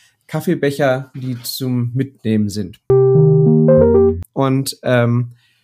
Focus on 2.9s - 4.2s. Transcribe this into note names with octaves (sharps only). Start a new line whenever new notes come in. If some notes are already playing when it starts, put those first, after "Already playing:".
Already playing: C3 G4
D#3
A#3
C5
F2 A#4
G4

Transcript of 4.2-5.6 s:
Und ähm,